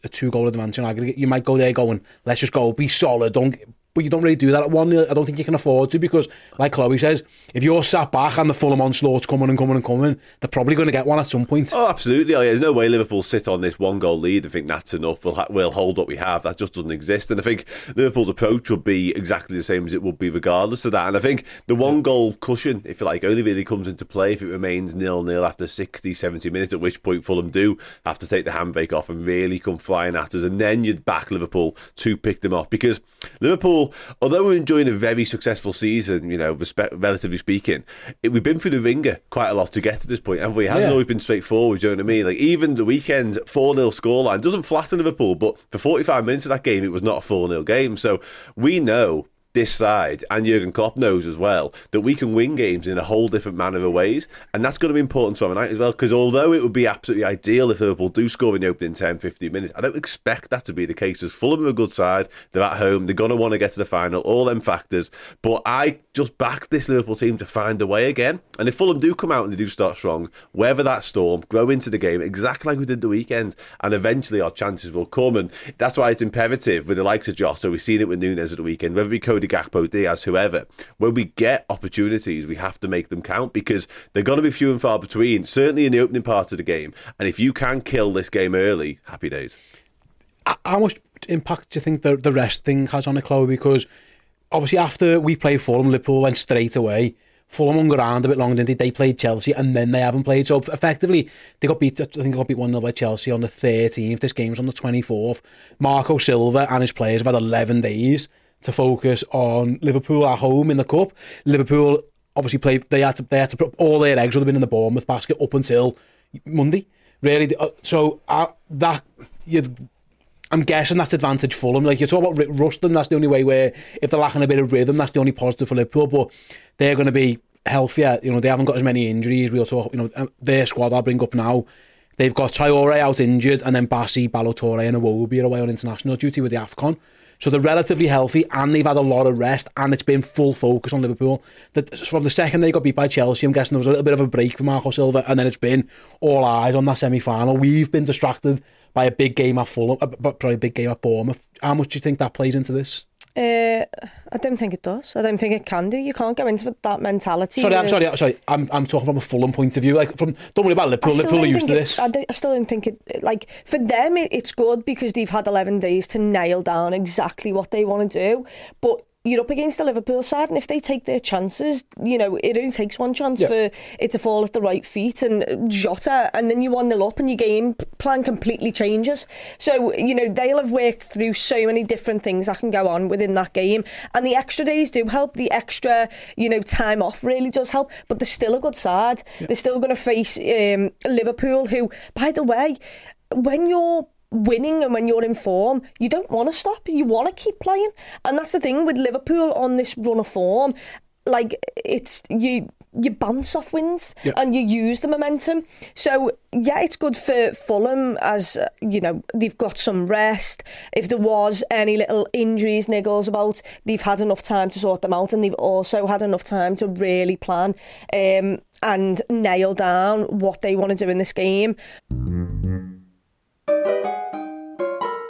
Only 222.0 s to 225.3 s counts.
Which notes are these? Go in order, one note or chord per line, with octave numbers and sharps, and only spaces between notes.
B1
F2
G1
F#2
D#4 D5
G4 B4 D#5
G#4 F#5
D#4 G5
F4 C#5
A4 A#4 B5